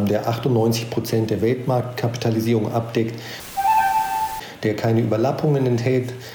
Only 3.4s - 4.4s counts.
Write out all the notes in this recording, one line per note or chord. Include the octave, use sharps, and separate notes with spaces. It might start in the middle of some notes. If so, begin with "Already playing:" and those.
G5
A5
G5
A5